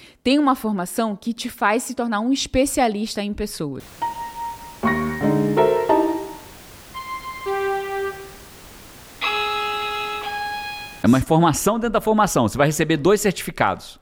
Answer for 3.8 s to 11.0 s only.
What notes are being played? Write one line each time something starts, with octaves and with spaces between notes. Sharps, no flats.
A#5
D#2 C#6 A#6
D3 G#3 D#4
F#4 A4 A#4 C5 E5 A#5
D#4 E4 G4 D#5 A5 A#5
C6
G4
G#4 E6
G#5